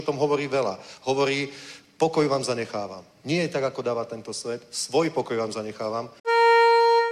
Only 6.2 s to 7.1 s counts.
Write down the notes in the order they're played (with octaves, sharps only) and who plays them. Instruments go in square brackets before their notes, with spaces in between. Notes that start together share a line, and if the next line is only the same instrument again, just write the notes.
[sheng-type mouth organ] A#4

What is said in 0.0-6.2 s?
o tom hovorí veľa. Hovorí, pokoj vám zanechávam. Nie je tak, ako dáva tento svet. Svoj pokoj vám zanechávam.